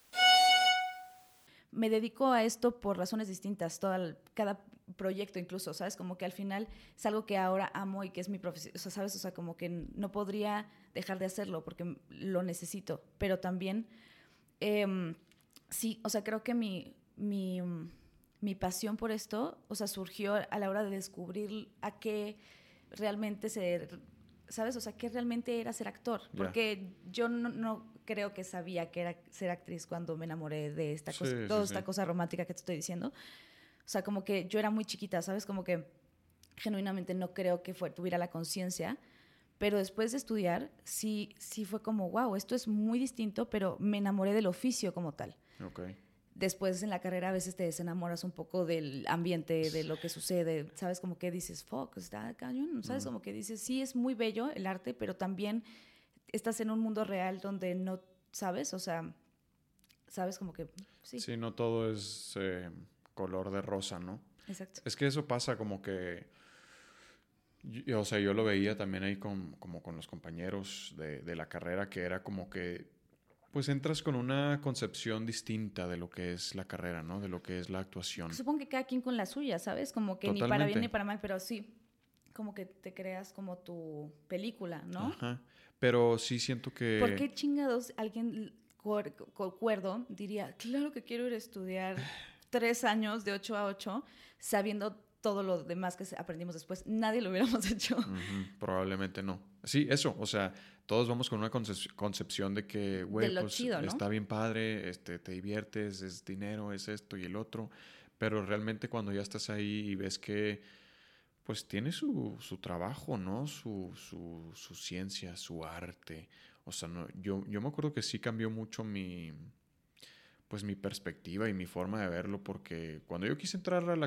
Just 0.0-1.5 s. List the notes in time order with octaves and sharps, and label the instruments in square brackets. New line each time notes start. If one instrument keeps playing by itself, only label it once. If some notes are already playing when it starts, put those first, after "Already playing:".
[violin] F#5